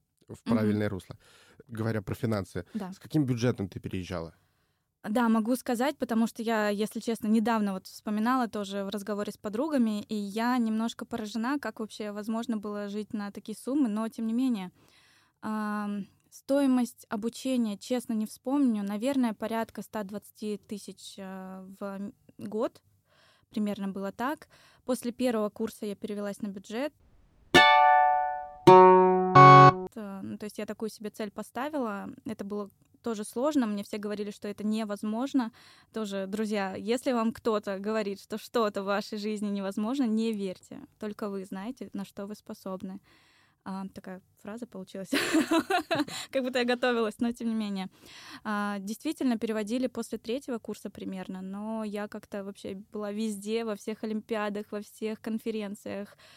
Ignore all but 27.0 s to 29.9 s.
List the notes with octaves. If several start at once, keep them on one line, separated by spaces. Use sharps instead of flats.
D5 F#5 A5
F#3
C#3 F#4 C#6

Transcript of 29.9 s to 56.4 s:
э, ну, то есть я такую себе цель поставила. Это было тоже сложно. Мне все говорили, что это невозможно. Тоже, друзья, если вам кто-то говорит, что что-то в вашей жизни невозможно, не верьте. Только вы знаете, на что вы способны. А, такая фраза получилась, как будто я готовилась, но тем не менее. А, действительно, переводили после третьего курса примерно, но я как-то вообще была везде, во всех олимпиадах, во всех конференциях.